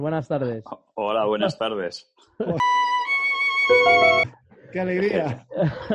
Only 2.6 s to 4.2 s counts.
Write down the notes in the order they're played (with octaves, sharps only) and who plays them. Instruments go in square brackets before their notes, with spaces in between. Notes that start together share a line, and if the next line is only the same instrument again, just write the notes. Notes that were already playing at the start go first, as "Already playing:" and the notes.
Already playing: [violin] B5
C#6
[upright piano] B4
F5
E5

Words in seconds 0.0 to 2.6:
Buenas tardes. Hola, buenas tardes.